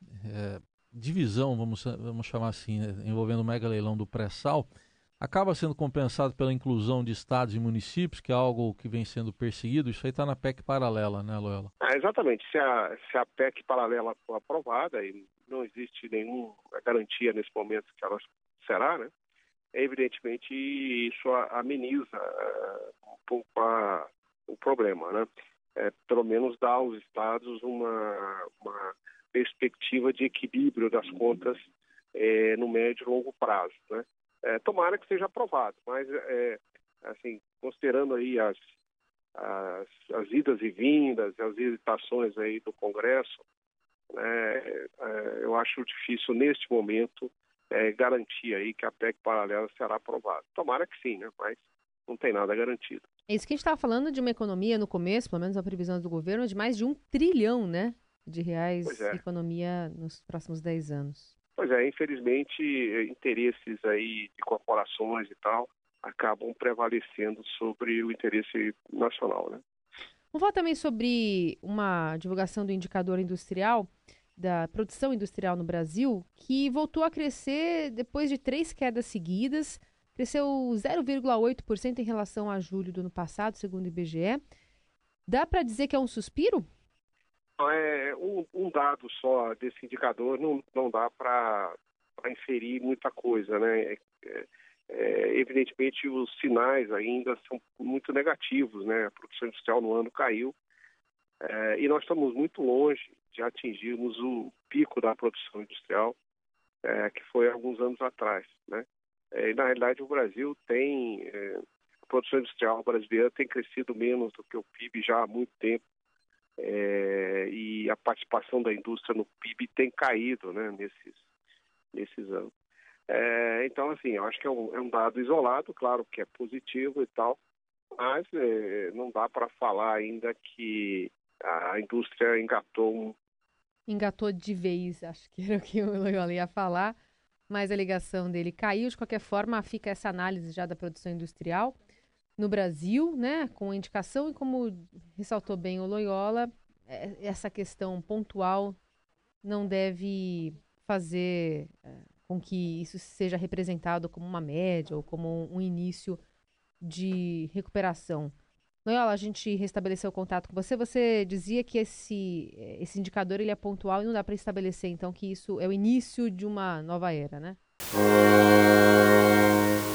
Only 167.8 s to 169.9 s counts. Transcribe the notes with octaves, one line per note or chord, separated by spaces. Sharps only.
G#2 F#4 A#4 C5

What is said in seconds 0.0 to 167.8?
é, divisão, vamos, vamos chamar assim, né, envolvendo o mega leilão do pré-sal, acaba sendo compensado pela inclusão de estados e municípios, que é algo que vem sendo perseguido. Isso aí está na PEC paralela, né, Loyola? Ah, exatamente. Se a, se a PEC paralela for aprovada, e não existe nenhuma garantia nesse momento que ela será, né? Evidentemente, isso ameniza uh, um pouco a, o problema, né? É, pelo menos dá aos estados uma, uma perspectiva de equilíbrio das contas é, no médio e longo prazo, né? É, tomara que seja aprovado, mas é, assim, considerando aí as, as, as, idas e vindas, as hesitações aí do Congresso, né, é, eu acho difícil neste momento é, garantir aí que a PEC paralela será aprovada. Tomara que sim, né, mas não tem nada garantido. É isso que a gente estava falando de uma economia no começo, pelo menos a previsão do governo, de mais de um trilhão né, de reais é. economia nos próximos 10 anos. Pois é, infelizmente, interesses aí de corporações e tal acabam prevalecendo sobre o interesse nacional, né? Vamos falar também sobre uma divulgação do indicador industrial, da produção industrial no Brasil, que voltou a crescer depois de três quedas seguidas, cresceu 0,8% em relação a julho do ano passado, segundo o IBGE. Dá para dizer que é um suspiro? É, um, um, dado só desse indicador não, não dá para inferir muita coisa, né? É, é, é, evidentemente os sinais ainda são muito negativos, né? A produção industrial no ano caiu é, e nós estamos muito longe de atingirmos o pico da produção industrial é, que foi alguns anos atrás, né? E na realidade o Brasil tem a produção industrial brasileira tem crescido menos do que o PIB já há muito tempo é, e a participação da indústria no PIB tem caído né, nesses, nesses anos. É, então, assim, eu acho que é um, é um, dado isolado, claro que é positivo e tal, mas é, não dá para falar ainda que a indústria engatou um... Engatou de vez, acho que era o que o Loyola ia falar, mas a ligação dele caiu. De qualquer forma, fica essa análise já da produção industrial no Brasil, né, com indicação e como ressaltou bem o Loyola, é, essa questão pontual não deve fazer é, com que isso seja representado como uma média ou como um início de recuperação. Loyola, a gente restabeleceu o contato com você. Você dizia que esse, esse indicador ele é pontual e não dá para estabelecer, então, que isso é o início de uma nova era, né?